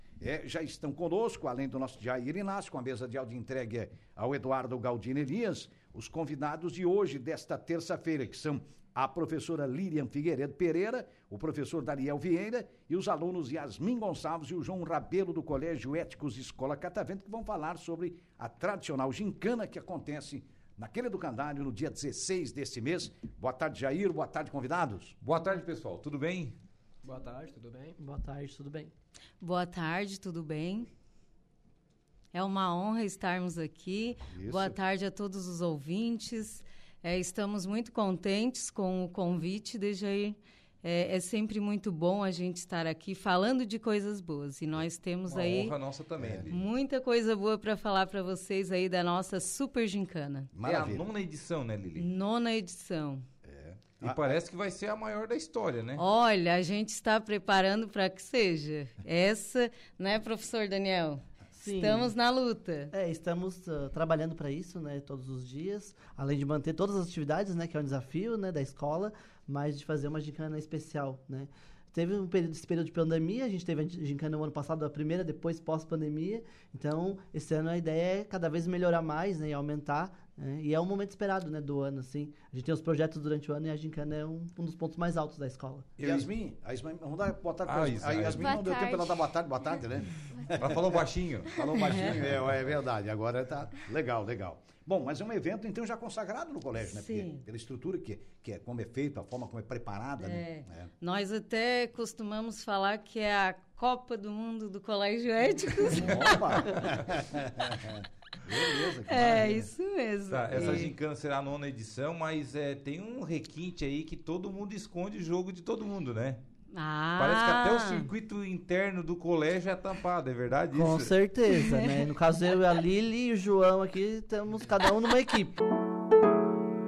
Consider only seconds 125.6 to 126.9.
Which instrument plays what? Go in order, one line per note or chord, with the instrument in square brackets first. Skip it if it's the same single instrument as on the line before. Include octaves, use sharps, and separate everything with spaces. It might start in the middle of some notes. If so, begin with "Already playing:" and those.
Already playing: [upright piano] F#3 A3 E4 [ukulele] A4
[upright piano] F#3 A3 E4
[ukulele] A4
[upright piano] F#3 A3 E4 [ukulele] G#4